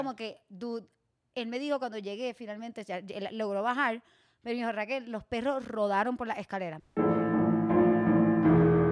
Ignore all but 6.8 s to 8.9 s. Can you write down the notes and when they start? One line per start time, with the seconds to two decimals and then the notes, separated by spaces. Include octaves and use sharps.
6.97 A#1 A2 E3 A4
7.33 A#1 A2 E3
7.69 A#1 A2 E3 F4
8.06 A#1 A2 E3
8.43 E1 E2 E3